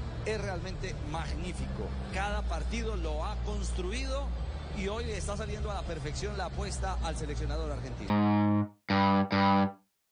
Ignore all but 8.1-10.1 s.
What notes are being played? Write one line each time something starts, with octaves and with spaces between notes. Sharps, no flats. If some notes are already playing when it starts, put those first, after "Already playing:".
Already playing: G#2
G2
G2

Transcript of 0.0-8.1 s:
es realmente magnífico. Cada partido lo ha construido y hoy está saliendo a la perfección la apuesta al seleccionador argentino.